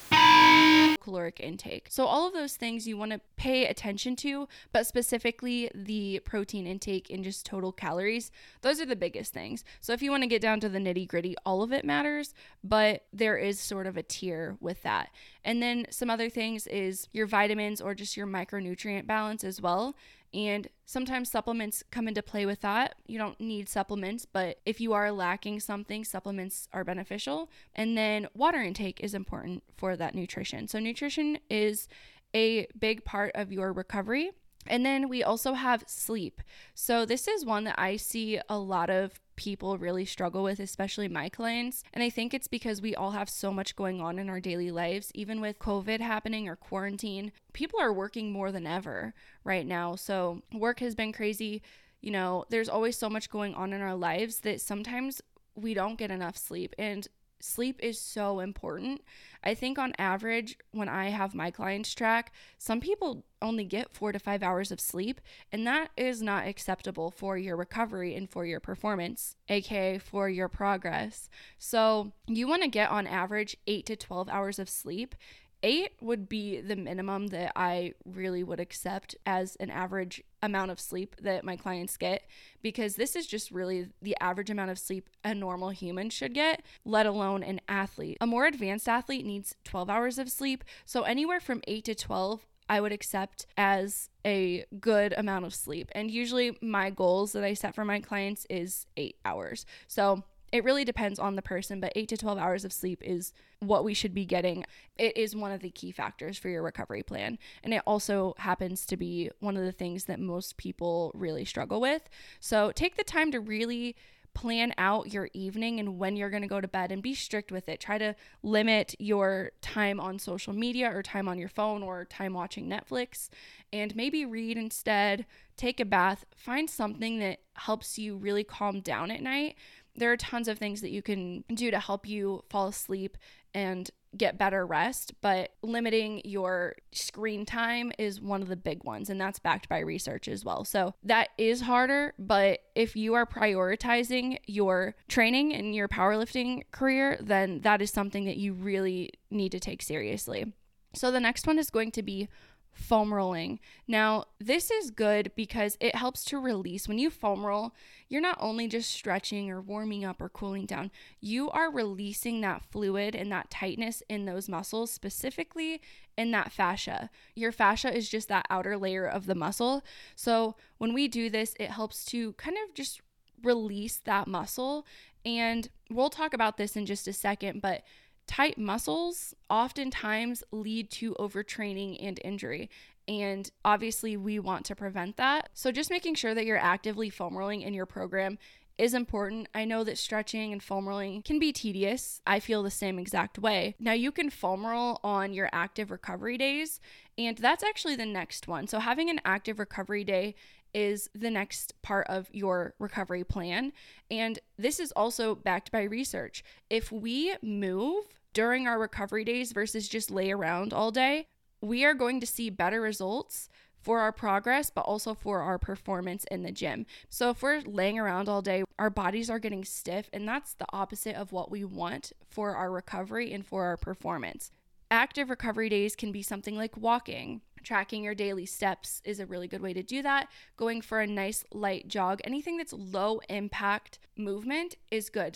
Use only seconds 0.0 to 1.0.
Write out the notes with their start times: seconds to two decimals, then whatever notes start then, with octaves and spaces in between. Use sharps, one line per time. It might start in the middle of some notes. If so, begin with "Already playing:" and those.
0.13 D#4 B5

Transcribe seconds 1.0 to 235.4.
caloric intake. So, all of those things you want to pay attention to, but specifically the protein intake and just total calories, those are the biggest things. So, if you want to get down to the nitty gritty, all of it matters, but there is sort of a tier with that. And then some other things is your vitamins or just your micronutrient balance as well. And sometimes supplements come into play with that. You don't need supplements, but if you are lacking something, supplements are beneficial. And then water intake is important for that nutrition. So, nutrition is a big part of your recovery. And then we also have sleep. So, this is one that I see a lot of people really struggle with, especially my clients. And I think it's because we all have so much going on in our daily lives, even with COVID happening or quarantine. People are working more than ever right now. So, work has been crazy. You know, there's always so much going on in our lives that sometimes we don't get enough sleep. And sleep is so important. I think on average, when I have my clients track, some people only get four to five hours of sleep, and that is not acceptable for your recovery and for your performance, aka for your progress. So, you want to get on average eight to 12 hours of sleep. Eight would be the minimum that I really would accept as an average amount of sleep that my clients get because this is just really the average amount of sleep a normal human should get, let alone an athlete. A more advanced athlete needs 12 hours of sleep. So anywhere from 8 to 12 I would accept as a good amount of sleep. And usually my goals that I set for my clients is 8 hours. So it really depends on the person, but 8 to 12 hours of sleep is what we should be getting. It is one of the key factors for your recovery plan. And it also happens to be one of the things that most people really struggle with. So take the time to really plan out your evening and when you're going to go to bed and be strict with it. Try to limit your time on social media or time on your phone or time watching Netflix and maybe read instead, take a bath, find something that helps you really calm down at night. There are tons of things that you can do to help you fall asleep and get better rest, but limiting your screen time is one of the big ones, and that's backed by research as well. So that is harder, but if you are prioritizing your training and your powerlifting career, then that is something that you really need to take seriously. So the next one is going to be foam rolling. Now, this is good because it helps to release. When you foam roll, you're not only just stretching or warming up or cooling down, you are releasing that fluid and that tightness in those muscles, specifically in that fascia. Your fascia is just that outer layer of the muscle. So, when we do this, it helps to kind of just release that muscle. And we'll talk about this in just a second, but Tight muscles oftentimes lead to overtraining and injury. And obviously, we want to prevent that. So, just making sure that you're actively foam rolling in your program is important. I know that stretching and foam rolling can be tedious. I feel the same exact way. Now, you can foam roll on your active recovery days, and that's actually the next one. So, having an active recovery day is the next part of your recovery plan. And this is also backed by research. If we move during our recovery days versus just lay around all day, we are going to see better results for our progress, but also for our performance in the gym. So, if we're laying around all day, our bodies are getting stiff, and that's the opposite of what we want for our recovery and for our performance. Active recovery days can be something like walking, Tracking your daily steps is a really good way to do that. Going for a nice light jog, anything that's low impact movement is good.